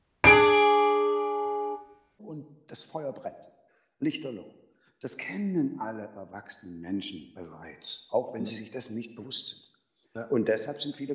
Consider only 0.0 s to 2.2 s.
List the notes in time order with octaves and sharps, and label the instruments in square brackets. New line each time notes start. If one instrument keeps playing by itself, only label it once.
[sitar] D4 G#4 [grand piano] D7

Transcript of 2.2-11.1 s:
und das Feuer brennt. Lichterloh. Das kennen alle erwachsenen Menschen bereits, auch wenn sie sich dessen nicht bewusst sind. Ja. Und deshalb sind viele